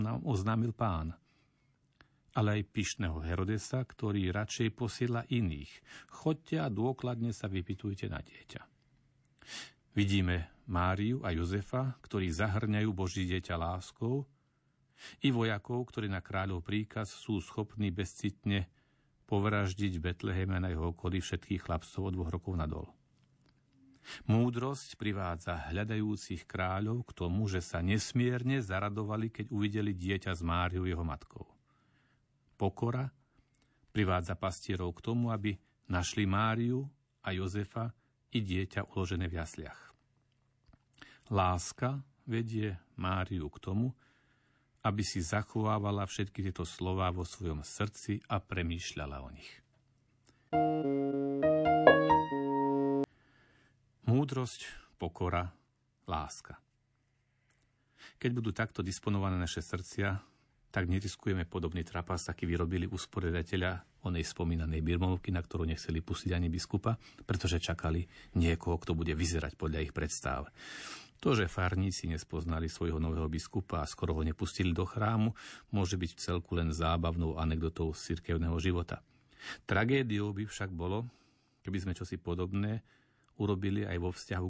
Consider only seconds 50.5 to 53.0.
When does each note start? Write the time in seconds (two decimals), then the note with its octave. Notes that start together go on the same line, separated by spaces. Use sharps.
50.53 D#3 F5
50.83 C#3
51.12 C#3
51.43 D#3 D#5
51.65 F5
51.87 C#5
52.10 A#5
52.32 C#3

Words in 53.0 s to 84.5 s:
Múdrosť, pokora, láska. Keď budú takto disponované naše srdcia, tak neriskujeme podobný trapas, aký vyrobili usporiadateľa onej spomínanej birmovky, na ktorú nechceli pustiť ani biskupa, pretože čakali niekoho, kto bude vyzerať podľa ich predstav. To, že farníci nespoznali svojho nového biskupa a skoro ho nepustili do chrámu, môže byť v celku len zábavnou anekdotou z cirkevného života. Tragédiou by však bolo, keby sme čosi podobné urobili aj vo vzťahu